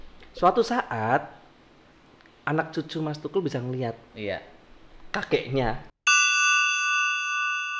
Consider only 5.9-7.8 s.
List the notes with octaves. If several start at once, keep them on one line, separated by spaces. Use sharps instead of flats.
D6 F#6 E7 F7